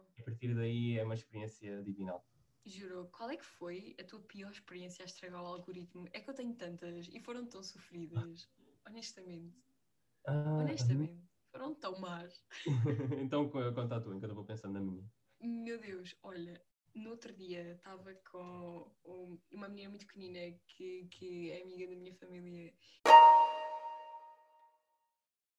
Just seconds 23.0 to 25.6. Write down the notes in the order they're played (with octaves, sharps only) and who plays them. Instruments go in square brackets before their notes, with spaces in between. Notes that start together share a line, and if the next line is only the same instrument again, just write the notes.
[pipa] A#4 C#5 D#5 A#5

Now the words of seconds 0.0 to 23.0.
A partir daí é uma experiência divinal. Juro, qual é que foi a tua pior experiência a estragar o algoritmo? É que eu tenho tantas e foram tão sofridas. Honestamente. Ah, Honestamente. Foram tão más. então co- conta a tua, enquanto eu vou pensando na minha. Meu Deus, olha, no outro dia estava com um- uma menina muito pequenina que, que é amiga da minha família